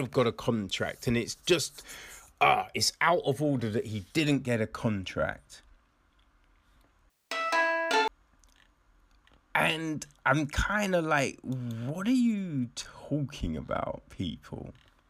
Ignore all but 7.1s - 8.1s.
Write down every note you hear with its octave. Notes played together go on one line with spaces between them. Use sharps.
E5
E4
A4 F5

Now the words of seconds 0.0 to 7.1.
have got a contract, and it's just uh it's out of order that he didn't get a contract.